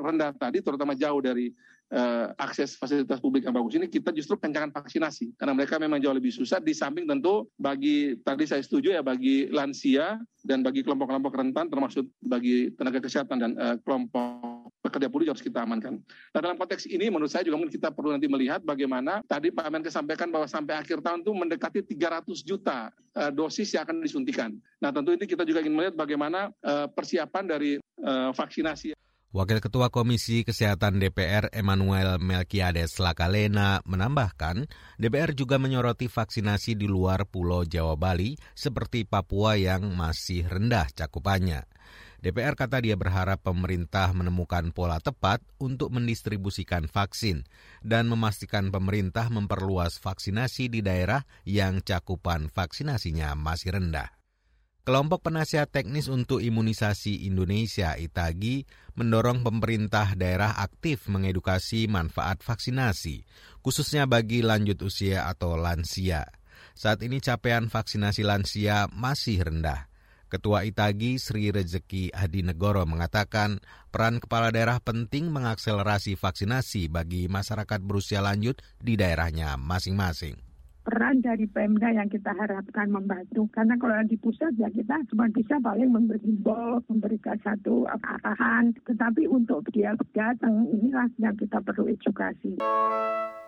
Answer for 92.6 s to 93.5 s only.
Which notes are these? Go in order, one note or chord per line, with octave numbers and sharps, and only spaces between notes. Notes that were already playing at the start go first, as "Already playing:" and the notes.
Already playing: A3 E4 C#5
E5